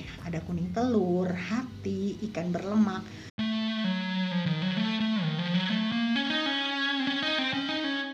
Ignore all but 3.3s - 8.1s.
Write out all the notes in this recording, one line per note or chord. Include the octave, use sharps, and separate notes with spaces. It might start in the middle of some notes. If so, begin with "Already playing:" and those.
A3
F#3
F3
D#3
F#3
A3
A3
D#3
F3
F#3
A3
A#3
C#4
D#4
C#4
C4
C#4
D#4
C4
C#4
D#4
C#4